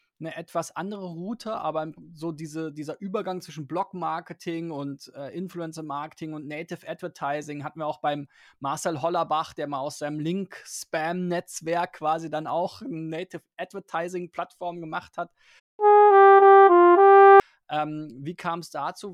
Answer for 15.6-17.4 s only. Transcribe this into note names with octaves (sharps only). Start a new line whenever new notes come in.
G#4
G4
G4
F4
G4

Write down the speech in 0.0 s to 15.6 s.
eine etwas andere Route, aber so diese, dieser Übergang zwischen Blog-Marketing und äh, Influencer-Marketing und Native Advertising hatten wir auch beim Marcel Hollerbach, der mal aus seinem Link-Spam-Netzwerk quasi dann auch eine Native Advertising-Plattform gemacht hat.